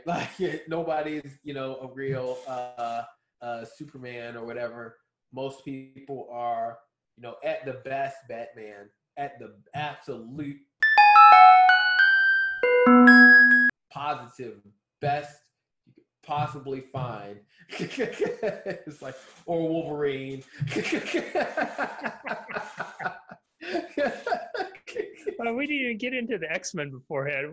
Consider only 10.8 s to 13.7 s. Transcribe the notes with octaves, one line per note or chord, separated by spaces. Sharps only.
A6
G#5
E6
F#5
F#6
G6
B4
B3
G#6
G#6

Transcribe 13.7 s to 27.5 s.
positive best possibly find. it's like, or Wolverine. well, we didn't even get into the X Men beforehand.